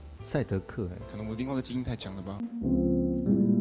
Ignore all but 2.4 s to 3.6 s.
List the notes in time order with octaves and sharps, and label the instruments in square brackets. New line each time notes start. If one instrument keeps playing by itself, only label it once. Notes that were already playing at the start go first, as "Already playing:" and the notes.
Already playing: [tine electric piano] A#3
[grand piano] C#2 C#3 F3 C4
[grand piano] A#2 G#3 E4 [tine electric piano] G3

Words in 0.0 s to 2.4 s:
赛德克哎，可能我另外的基因太强了吧？